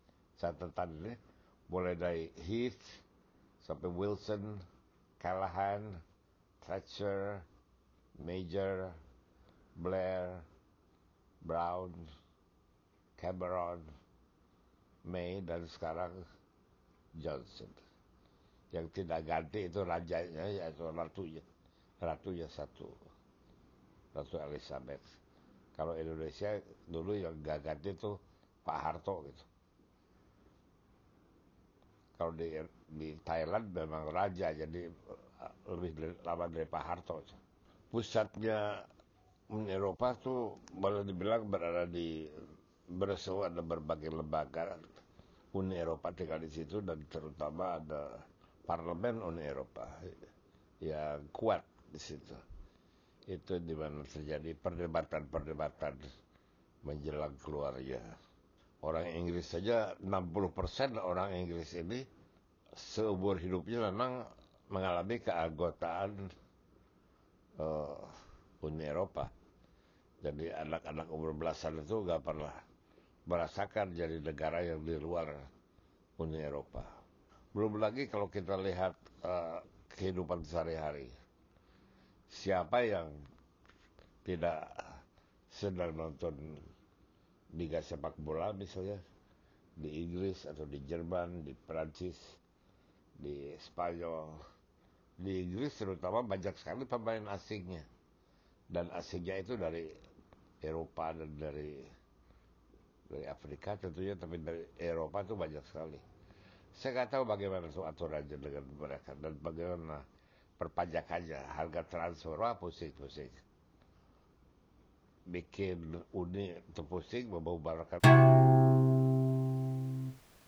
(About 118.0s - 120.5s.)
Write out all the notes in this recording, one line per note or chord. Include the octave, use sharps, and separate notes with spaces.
C3 E4 F#4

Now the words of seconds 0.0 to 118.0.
catatan ini. Mulai dari Heath sampai Wilson, Callahan, Thatcher, Major, Blair, Brown, Cameron, May dan sekarang Johnson. Yang tidak ganti itu rajanya yaitu ratunya. Ratunya satu. Ratu Elizabeth. Kalau Indonesia dulu yang gak ganti itu Pak Harto gitu. Kalau di, di Thailand memang raja jadi uh, lebih lama dari Pak Harto. Pusatnya Eropa tuh boleh dibilang berada di Brussels ada berbagai lembaga Uni Eropa tinggal di situ dan terutama ada parlemen Uni Eropa yang kuat di situ. Itu di mana terjadi perdebatan-perdebatan menjelang keluarnya. Orang Inggris saja 60% orang Inggris ini seumur hidupnya memang mengalami keanggotaan uh, Uni Eropa. Jadi anak-anak umur belasan itu nggak pernah merasakan jadi negara yang di luar Uni Eropa. Belum lagi kalau kita lihat uh, kehidupan sehari-hari. Siapa yang tidak sedang nonton liga sepak bola misalnya di Inggris atau di Jerman, di Prancis, di Spanyol, di Inggris terutama banyak sekali pemain asingnya dan asingnya itu dari Eropa dan dari dari Afrika tentunya tapi dari Eropa itu banyak sekali. Saya nggak tahu bagaimana itu aturannya dengan mereka dan bagaimana perpajakannya harga transfer wah pusing pusing. Bikin uni itu pusing membubarkan